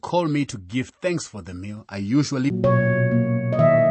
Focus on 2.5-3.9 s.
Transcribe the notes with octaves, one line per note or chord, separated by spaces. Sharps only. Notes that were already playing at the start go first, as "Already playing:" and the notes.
Already playing: A#2 F#3
B2 C#5
A#3
D#5
D#3 E5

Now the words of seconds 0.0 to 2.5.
call me to give thanks for the meal. I usually